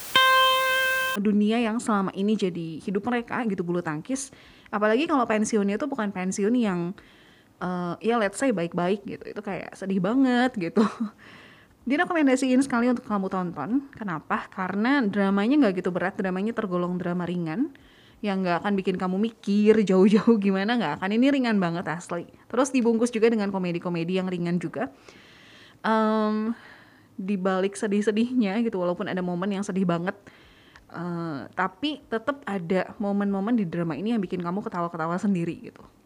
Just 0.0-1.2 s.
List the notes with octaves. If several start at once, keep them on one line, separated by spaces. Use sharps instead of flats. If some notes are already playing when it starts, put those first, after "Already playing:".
C5